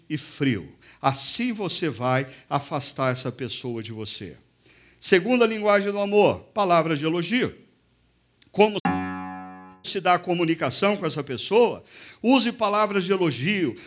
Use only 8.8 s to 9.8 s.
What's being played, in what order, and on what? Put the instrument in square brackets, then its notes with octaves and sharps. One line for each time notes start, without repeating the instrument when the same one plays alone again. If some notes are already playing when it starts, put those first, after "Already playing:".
[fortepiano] F#2